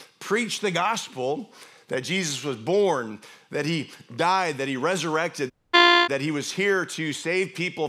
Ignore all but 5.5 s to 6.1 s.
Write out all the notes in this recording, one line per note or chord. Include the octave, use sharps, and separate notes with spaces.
F4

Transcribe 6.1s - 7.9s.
that he was here to save people